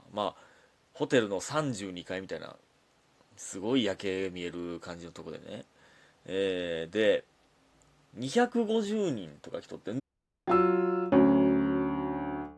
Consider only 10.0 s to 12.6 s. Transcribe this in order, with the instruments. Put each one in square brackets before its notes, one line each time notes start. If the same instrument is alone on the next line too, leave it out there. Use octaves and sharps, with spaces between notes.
[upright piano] F#3 F4 E6
[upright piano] D2 F#3 [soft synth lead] C#4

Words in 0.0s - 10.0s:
まあ ホテルの32階みたいな すごい夜景見える感じのとこでね。えー、で 250人とか来とってん。